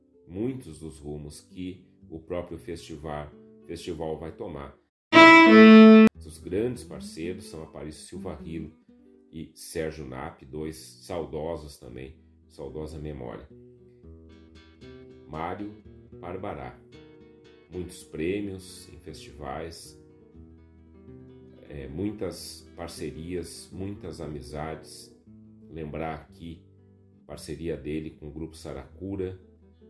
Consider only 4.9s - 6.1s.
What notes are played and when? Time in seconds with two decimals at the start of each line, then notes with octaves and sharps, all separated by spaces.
5.14 E4
5.49 A3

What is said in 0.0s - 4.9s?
muitos dos rumos que o próprio festival, festival vai tomar.